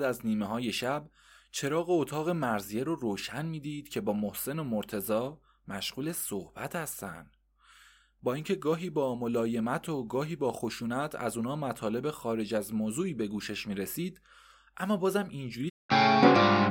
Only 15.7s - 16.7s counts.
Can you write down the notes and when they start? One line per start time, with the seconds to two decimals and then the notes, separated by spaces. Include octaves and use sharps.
15.91 A2 C#3 G5
16.23 G3 B3 C#4 D4 F#4 C5
16.35 G#2 F4 D5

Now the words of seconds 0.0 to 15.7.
از نیمه های شب چراغ اتاق مرزیه رو روشن می‌دید که با محسن و مرتزا مشغول صحبت هستن. با اینکه گاهی با ملایمت و گاهی با خشونت از اونا مطالب خارج از موضوعی به گوشش می رسید اما بازم اینجوری